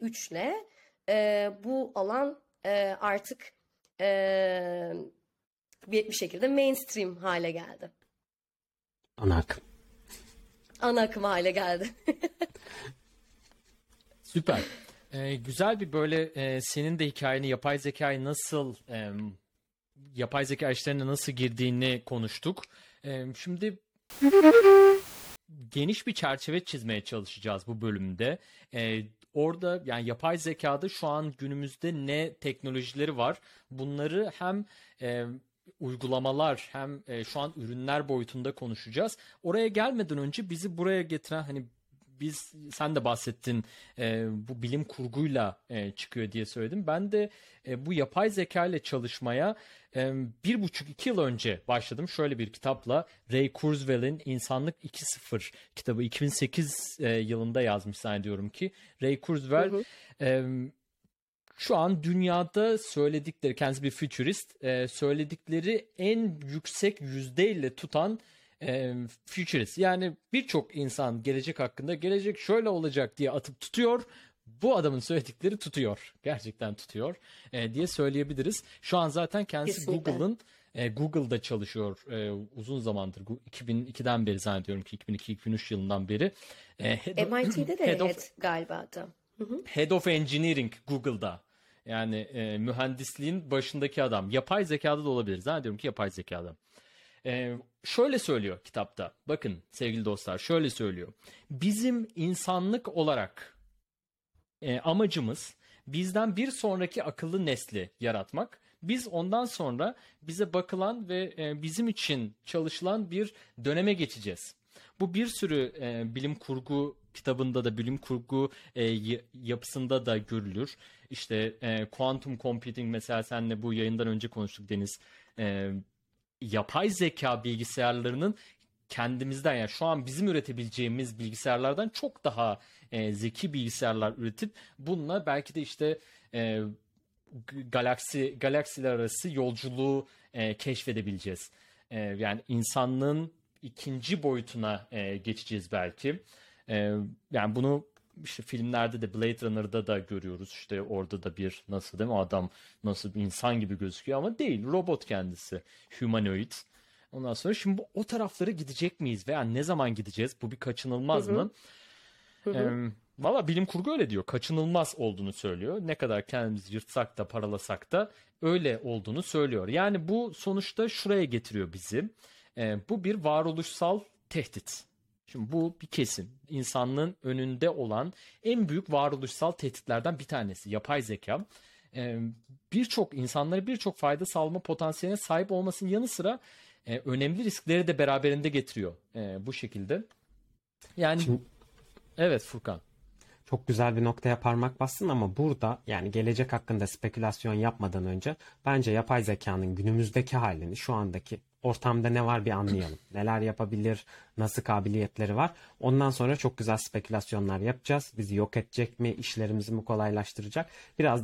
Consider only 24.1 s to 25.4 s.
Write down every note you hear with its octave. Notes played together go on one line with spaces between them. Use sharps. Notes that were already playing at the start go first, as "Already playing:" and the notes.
C#4
G4
D#4
A#4
G4